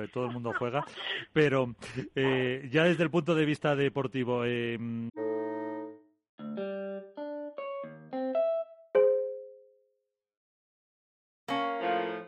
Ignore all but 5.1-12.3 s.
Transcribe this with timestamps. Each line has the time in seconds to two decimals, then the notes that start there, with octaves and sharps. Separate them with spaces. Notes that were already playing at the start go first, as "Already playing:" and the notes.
5.17 A2 D#4
6.39 D2
6.57 G3
7.17 D4
7.58 C#5
7.84 D#2
8.13 C4
8.35 E5
8.95 G#4 C5
11.48 A#3 C#4
11.81 A2 F3